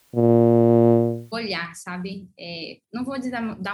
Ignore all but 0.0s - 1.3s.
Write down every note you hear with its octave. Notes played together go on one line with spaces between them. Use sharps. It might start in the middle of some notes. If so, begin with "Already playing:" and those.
A#2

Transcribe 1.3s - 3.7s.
olhar, sabe? É, não vou dar, dar